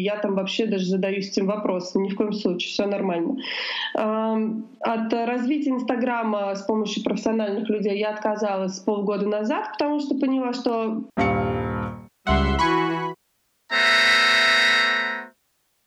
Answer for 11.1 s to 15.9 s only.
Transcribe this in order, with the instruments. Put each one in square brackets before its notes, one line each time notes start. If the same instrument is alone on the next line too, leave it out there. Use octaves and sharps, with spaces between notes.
[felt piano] D#1 G2 F5 C#7
[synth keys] C#2 F#5 [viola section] G3 E5 C6
[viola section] E3 F#4 [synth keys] G#5 C#6 F#6 [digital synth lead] B5
[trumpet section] A3 B3 F#4 C5 E5 A#5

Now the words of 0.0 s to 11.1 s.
я там вообще даже задаюсь этим вопросом. Ни в коем случае, все нормально. От развития Инстаграма с помощью профессиональных людей я отказалась полгода назад, потому что поняла, что